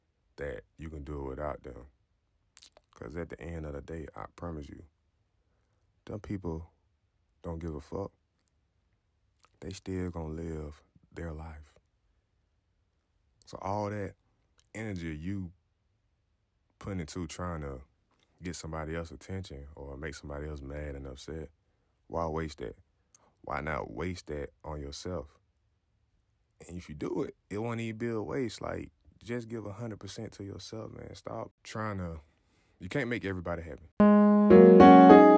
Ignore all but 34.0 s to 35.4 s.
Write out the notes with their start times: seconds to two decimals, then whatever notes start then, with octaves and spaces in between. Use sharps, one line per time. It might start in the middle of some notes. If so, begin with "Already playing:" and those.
Already playing: G#3
34.50 F#3 A#3
34.80 C#4 F#4
35.09 D#4 G#4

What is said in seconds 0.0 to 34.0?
that you can do it without them. Because at the end of the day, I promise you, them people don't give a fuck. They still gonna live their life. So all that energy you putting into trying to get somebody else's attention or make somebody else mad and upset, why waste that? Why not waste that on yourself? And if you do it, it won't even be a waste. Like, just give 100% to yourself, man. Stop trying to, you can't make everybody happy.